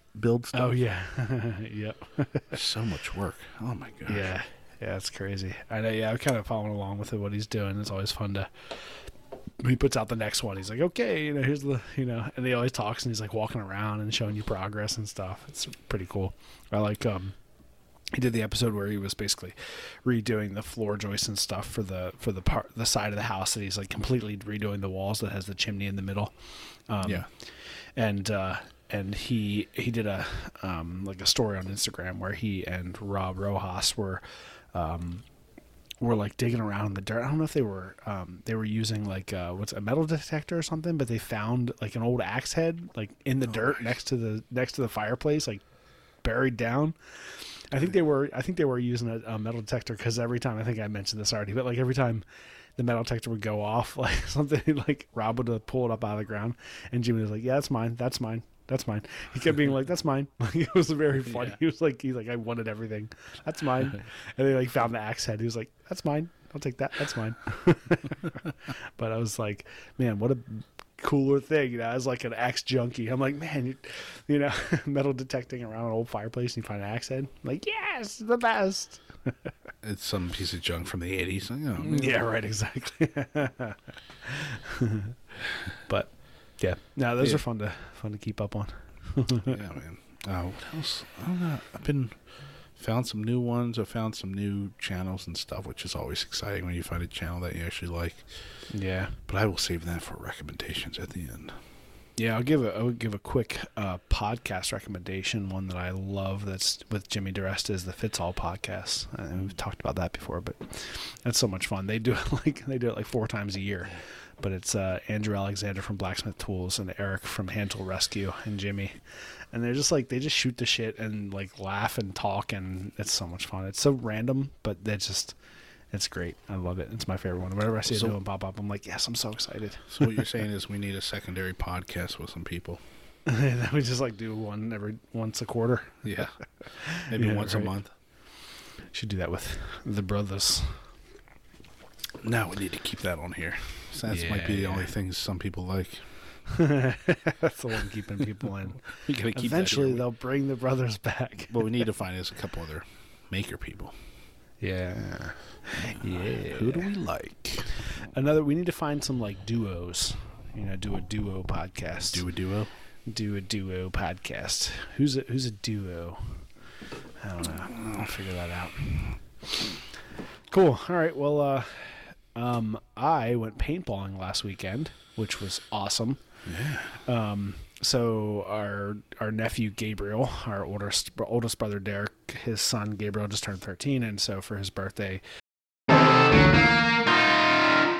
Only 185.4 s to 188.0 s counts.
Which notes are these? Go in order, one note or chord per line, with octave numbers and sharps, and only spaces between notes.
C3 D#3 C4 D#4 A4
A1 D2 F#3
E2 A#3
D#4 F4 G6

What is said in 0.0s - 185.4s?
build stuff. Oh yeah. yep. so much work. Oh my god. Yeah, yeah, it's crazy. I know. Yeah, I'm kind of following along with it, what he's doing. It's always fun to. He puts out the next one. He's like, okay, you know, here's the, you know, and he always talks and he's like walking around and showing you progress and stuff. It's pretty cool. I like. um He did the episode where he was basically redoing the floor joists and stuff for the for the part the side of the house that he's like completely redoing the walls that has the chimney in the middle. Um, Yeah. and uh, and he he did a um, like a story on Instagram where he and Rob Rojas were um, were like digging around in the dirt. I don't know if they were um, they were using like uh, what's a metal detector or something, but they found like an old axe head like in the dirt next to the next to the fireplace, like buried down. I think they were. I think they were using a, a metal detector because every time I think I mentioned this already, but like every time the metal detector would go off, like something like Rob would pull it up out of the ground, and Jimmy was like, "Yeah, that's mine. That's mine. That's mine." He kept being like, "That's mine." Like it was very funny. Yeah. He was like, "He's like, I wanted everything. That's mine." and they like found the axe head. He was like, "That's mine. I'll take that. That's mine." but I was like, "Man, what a." Cooler thing, you know, as like an axe junkie. I'm like, man, you, you know, metal detecting around an old fireplace and you find an axe head. I'm like, yes, the best. It's some piece of junk from the eighties. Yeah, right, exactly. but yeah, no, those Yeah. are fun to fun to keep up on. yeah, man. Uh, what else? I don't know. I've been found some new ones. I found some new channels and stuff, which is always exciting when you find a channel that you actually like. Yeah, But I will save that for recommendations at the end. yeah. I'll give a I'll give a quick uh, podcast recommendation. One that I love that's with Jimmy DeResta is the Fits All podcast, and we've talked about that before. But that's so much fun. They do it like they do it like four times a year. But it's uh, Andrew Alexander from Blacksmith Tools and Eric from Hand Tool Rescue and Jimmy, and they're just like they just shoot the shit and like laugh and talk and it's so much fun. It's so random, but they just it's great. I love it. It's my favorite one. Whenever I see So- a new one pop up, I'm like, yes, I'm so excited. So what you're saying is we need a secondary podcast with some people. we just like do one every once a quarter. Yeah, maybe Yeah, once right. a month. Should do that with the brothers. Now we need to keep that on here. So that might be the Yeah, only things some people like. That's the one keeping people in. We gotta keep Eventually, they'll bring the brothers back. What we need to find is a couple other maker people. Yeah, yeah. Who do we like? Another. We need to find some like duos. You know, do a duo podcast. Do a duo. do a duo podcast. Who's a who's a duo? I don't know. I'll figure that out. Cool. All right. Well, uh, um, I went paintballing last weekend, which was awesome. Yeah. Um, so our our nephew Gabriel, our oldest oldest brother Derek, his son Gabriel just turned thirteen, and so for his birthday,